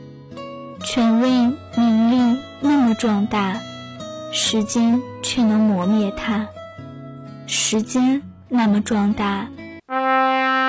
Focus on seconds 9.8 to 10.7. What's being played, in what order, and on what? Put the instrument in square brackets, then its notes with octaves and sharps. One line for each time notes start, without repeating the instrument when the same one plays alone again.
[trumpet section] C4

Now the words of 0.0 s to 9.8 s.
权位、名利那么壮大，时间却能磨灭它；时间那么壮大，